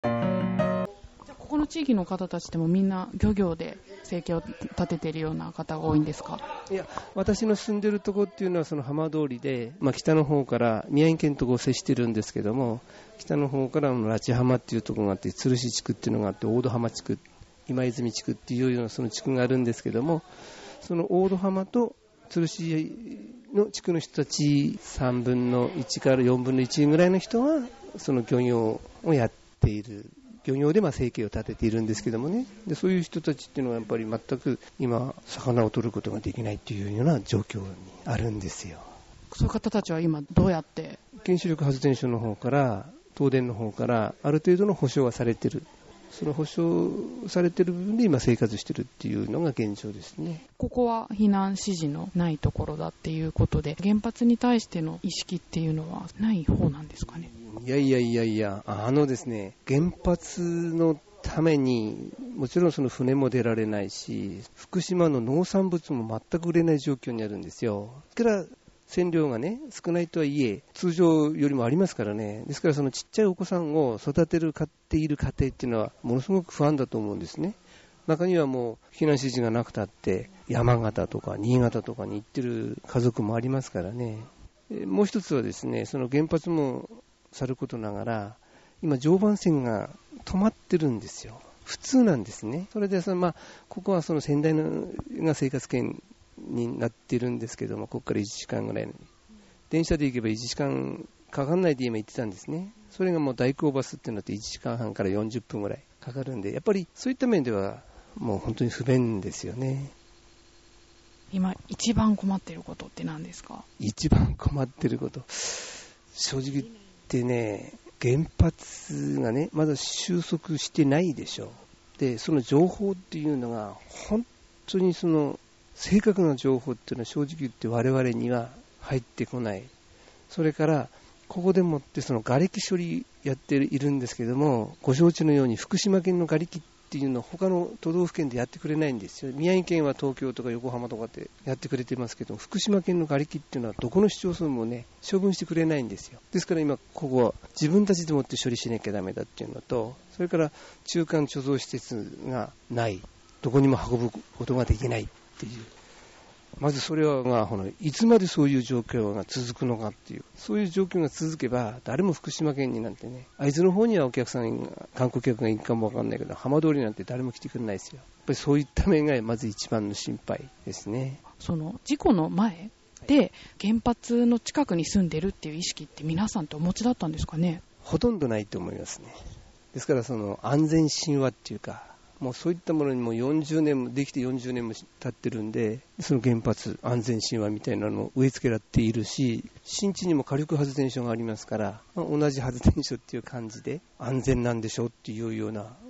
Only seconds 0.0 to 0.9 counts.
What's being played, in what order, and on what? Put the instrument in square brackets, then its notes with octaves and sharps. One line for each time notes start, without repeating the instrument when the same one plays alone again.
[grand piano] A#2 D5
F#3
F#3
F#3 D#5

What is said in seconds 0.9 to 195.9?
じゃあここの地域の方たちでもみんな漁業で生計を立てているような方が多いんですか？いや、私の住んでるとこっていうのはその浜通りで、まあ北の方から宮城県とこう接してるんですけども、北の方からの拉致浜っていうところがあって、鶴市地区っていうのがあって、大戸浜地区、今泉地区っていうようなその地区があるんですけども、その大戸浜と 鶴市の地区の人たち3分の1から4分の1ぐらいの人は、その漁業をやっている。漁業でまあ生計を立てているんですけどもね。で、そういう人たちっていうのはやっぱり全く今、魚を取ることができないっていうような状況にあるんですよ。そういう方たちは今どうやって？原子力発電所の方から、東電の方から、ある程度の保証がされてる。その保証されてる部分で今生活してるっていうのが現状ですね。ここは避難指示のないところだっていうことで、原発に対しての意識っていうのはない方なんですかね？いやいやいやいや、あのですね、原発のために、もちろんその船も出られないし、福島の農産物も全く売れない状況にあるんですよ。から線量がね、少ないとはいえ、通常よりもありますからね。ですからそのちっちゃいお子さんを育てる、買っている家庭っていうのは、ものすごく不安だと思うんですね。中にはもう避難指示がなくたって山形とか新潟とかに行ってる家族もありますからね。もう一つはですね、その原発もさることながら、今常磐線が止まってるんですよ。普通なんですね。それでその、まあ、ここはその仙台のが生活圏 になってるんですけども、ここから1時間ぐらい。電車で行けば1時間かかんないで今言ってたんですね。それがもう代行バスってなって1時間半から40分ぐらいかかるんで、やっぱりそういった面では もう本当に不便ですよね。今一番困ってることって何ですか？一番困ってること。正直言ってね、原発がね、まだ収束してないでしょう。で、その情報っていうのが本当にその正確な情報っていうのは正直言って我々には入ってこない。それから、ここでもってその瓦礫処理やっているんですけども、ご承知のように福島県の瓦礫っていうのは他の都道府県でやってくれないんですよ。宮城県は東京とか横浜とかってやってくれてますけど、福島県の瓦礫っていうのはどこの市町村もね、処分してくれないんですよ。ですから今、ここは自分たちでもって処理しなきゃダメだっていうのと、それから中間貯蔵施設がない。どこにも運ぶことができないっていう。まずそれは、まあ、の、いつまでそういう状況が続くのかっていう、そういう状況が続けば、誰も福島県になんてね、会津の方にはお客さんが、観光客が行くかもわかんないけど、浜通りなんて誰も来てくれないですよ。やっぱりそういった面がまず一番の心配ですね。その、事故の前で、原発の近くに住んでるっていう意識って皆さんってお持ちだったんですかね？ほとんどないと思いますね。ですから、その、安全神話っていうか、もうそういったものにも40年も、できて40年も経ってるんで、その原発安全神話みたいなのを植え付けられているし、新地にも火力発電所がありますから、まあ、同じ発電所っていう感じで安全なんでしょうっていうような、